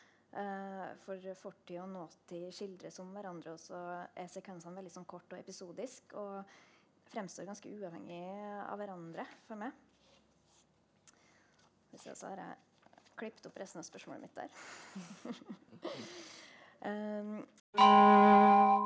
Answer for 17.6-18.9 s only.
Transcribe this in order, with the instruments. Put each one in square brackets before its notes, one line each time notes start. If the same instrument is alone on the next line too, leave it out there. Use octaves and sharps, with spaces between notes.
[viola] G#3 [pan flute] G5 [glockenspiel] B5 C6